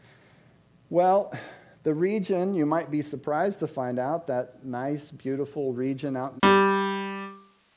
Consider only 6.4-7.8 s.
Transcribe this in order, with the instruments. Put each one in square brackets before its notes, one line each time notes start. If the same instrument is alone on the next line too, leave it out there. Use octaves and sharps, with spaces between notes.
[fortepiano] G3